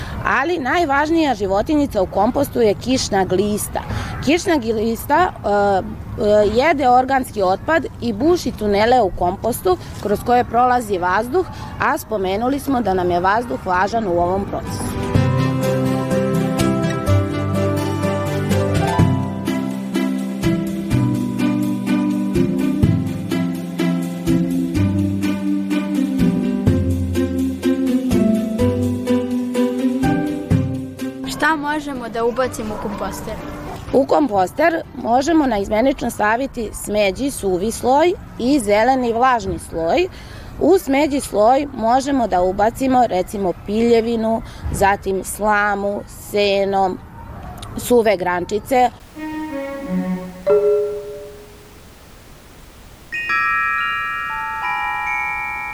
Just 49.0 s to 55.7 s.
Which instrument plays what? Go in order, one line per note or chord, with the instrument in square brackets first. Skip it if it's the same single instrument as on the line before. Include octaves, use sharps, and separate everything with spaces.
[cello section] D#4
C#4
F#3
[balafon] G#4 D5
[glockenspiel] A#6 D#7 F7
D6 E6 G#6 A#6 D7
F6 F7
A5
G#5 B5 A#6 D7
C#7 D7